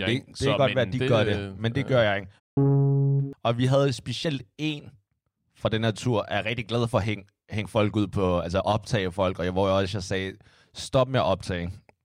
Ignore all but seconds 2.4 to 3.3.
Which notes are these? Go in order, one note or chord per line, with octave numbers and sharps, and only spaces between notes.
C#3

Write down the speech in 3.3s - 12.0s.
Og vi havde specielt en fra den her tur, er rigtig glad for at hænge, hænge folk ud på, altså optage folk, og jeg, hvor jeg også jeg sagde, stop med at optage.